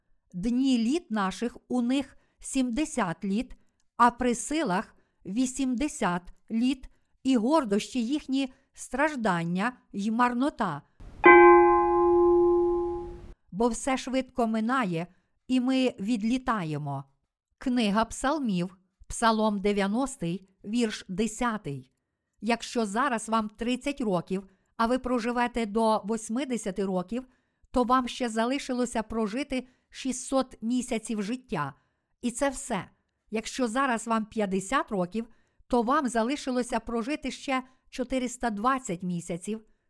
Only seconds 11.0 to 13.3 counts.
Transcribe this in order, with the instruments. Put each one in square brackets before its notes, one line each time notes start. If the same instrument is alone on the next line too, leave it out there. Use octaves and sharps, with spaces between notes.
[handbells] F4 G#5